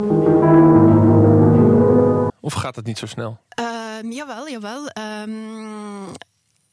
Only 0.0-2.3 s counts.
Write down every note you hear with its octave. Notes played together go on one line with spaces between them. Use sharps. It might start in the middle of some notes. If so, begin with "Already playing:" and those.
Already playing: G#3
D#3
D#3
E4
A#3
G#2
G#2
D#3
A#3
B2
G#3
B3
B3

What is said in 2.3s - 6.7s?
Of gaat het niet zo snel? Uh, jawel, jawel. Um,